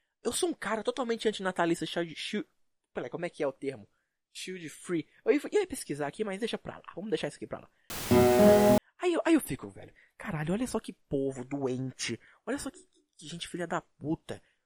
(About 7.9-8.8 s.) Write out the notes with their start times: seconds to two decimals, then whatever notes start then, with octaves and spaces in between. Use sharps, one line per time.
8.11 B2
8.39 G#3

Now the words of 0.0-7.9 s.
Eu sou um cara totalmente antinatalista, shield, shield, peraí, como é que é o termo? Shield free. Eu ia, ia pesquisar aqui, mas deixa pra lá, vamos deixar isso aqui pra lá.